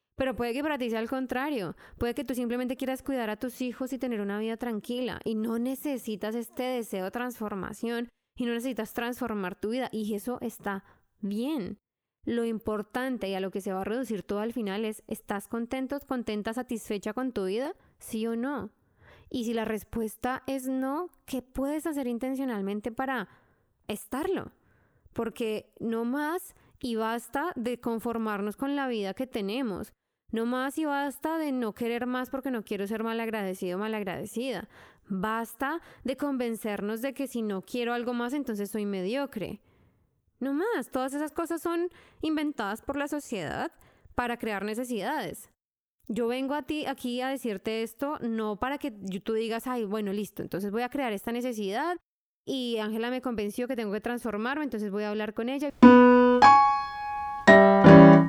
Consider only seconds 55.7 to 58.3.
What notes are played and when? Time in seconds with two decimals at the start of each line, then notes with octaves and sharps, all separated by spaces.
55.82 B3
56.42 G#5 C#6
57.47 G3 E5 A#6
57.84 E3 G3 C#4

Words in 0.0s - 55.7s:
Pero puede que para ti sea al contrario. Puede que tú simplemente quieras cuidar a tus hijos y tener una vida tranquila. Y no necesitas este deseo de transformación y no necesitas transformar tu vida. Y eso está bien. Lo importante y a lo que se va a reducir todo al final es, ¿estás contento, contenta, satisfecha con tu vida? ¿Sí o no? Y si la respuesta es no, ¿qué puedes hacer intencionalmente para estarlo? Porque no más y basta de conformarnos con la vida que tenemos. No más y basta de no querer más porque no quiero ser malagradecido o malagradecida. Basta de convencernos de que si no quiero algo más entonces soy mediocre. No más, todas esas cosas son inventadas por la sociedad para crear necesidades. Yo vengo a ti aquí a decirte esto no para que tú digas, ay, bueno, listo, entonces voy a crear esta necesidad y Ángela me convenció que tengo que transformarme, entonces voy a hablar con ella y